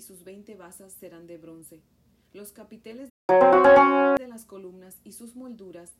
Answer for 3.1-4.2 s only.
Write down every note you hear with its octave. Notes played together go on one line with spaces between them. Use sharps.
F#3
C4
F#4
C#4
C#4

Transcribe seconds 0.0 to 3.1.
sus veinte basas serán de bronce, los capiteles